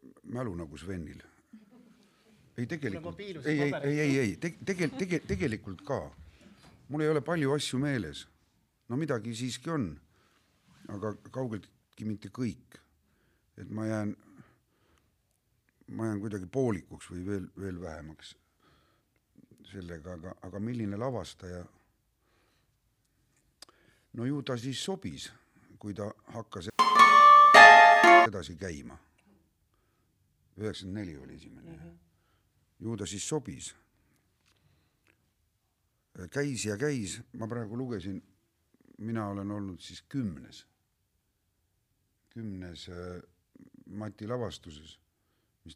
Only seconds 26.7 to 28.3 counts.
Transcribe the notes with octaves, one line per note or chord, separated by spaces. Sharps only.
C6
D5 C#6
D#5 F5 G#5 A5
F4 C#5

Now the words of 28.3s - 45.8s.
edasi käima. Üheksakümmend neli oli esimene mm. -hmm. ju ta siis sobis. käis ja käis, ma praegu lugesin, mina olen olnud siis kümnes, kümnes äh, Mati lavastuses, mis